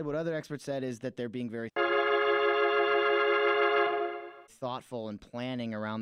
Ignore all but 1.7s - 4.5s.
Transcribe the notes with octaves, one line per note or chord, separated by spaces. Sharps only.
F4 G#4 C#5 F5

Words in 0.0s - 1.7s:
what other experts said, is that they're being very